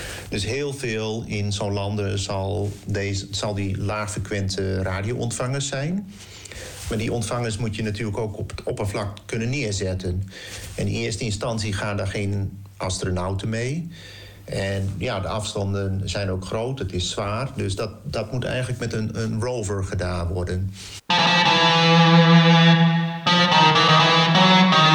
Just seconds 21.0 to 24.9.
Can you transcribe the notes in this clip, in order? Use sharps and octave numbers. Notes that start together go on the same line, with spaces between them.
F3
E3
F3
E3
F3
D#3
E3
D#3
E3
F#3
D#3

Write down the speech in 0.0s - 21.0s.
Dus heel veel in zo'n landen zal, deze, zal die laagfrequente radioontvangers zijn. Maar die ontvangers moet je natuurlijk ook op het oppervlak kunnen neerzetten. En in eerste instantie gaan daar geen astronauten mee. En ja, de afstanden zijn ook groot, het is zwaar. Dus dat, dat moet eigenlijk met een, een rover gedaan worden.